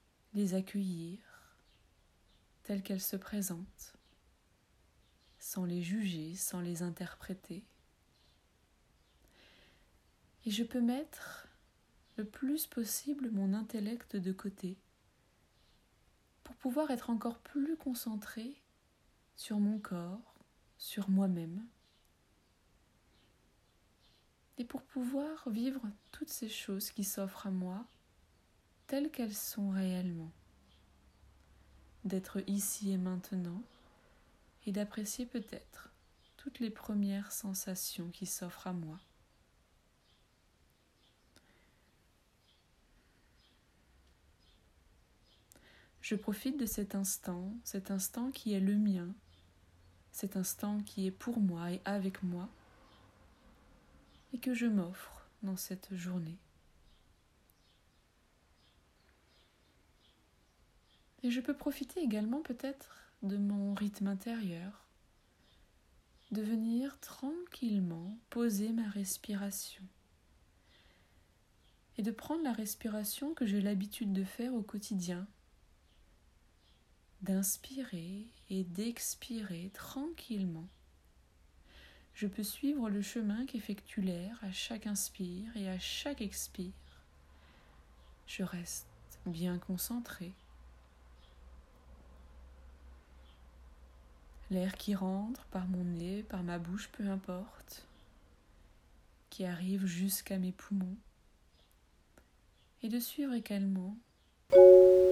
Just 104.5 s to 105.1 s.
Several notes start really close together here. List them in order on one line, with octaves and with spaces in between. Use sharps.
C#5 F#4 G#5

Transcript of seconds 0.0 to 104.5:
les accueillir telles qu'elles se présentent, sans les juger, sans les interpréter. Et je peux mettre le plus possible mon intellect de côté pour pouvoir être encore plus concentré sur mon corps, sur moi-même et pour pouvoir vivre toutes ces choses qui s'offrent à moi telles qu'elles sont réellement, d'être ici et maintenant et d'apprécier peut-être toutes les premières sensations qui s'offrent à moi. Je profite de cet instant, cet instant qui est le mien, cet instant qui est pour moi et avec moi, et que je m'offre dans cette journée. Et je peux profiter également peut-être de mon rythme intérieur, de venir tranquillement poser ma respiration et de prendre la respiration que j'ai l'habitude de faire au quotidien d'inspirer et d'expirer tranquillement. Je peux suivre le chemin qu'effectue l'air à chaque inspire et à chaque expire. Je reste bien concentré. L'air qui rentre par mon nez, par ma bouche, peu importe, qui arrive jusqu'à mes poumons, et de suivre également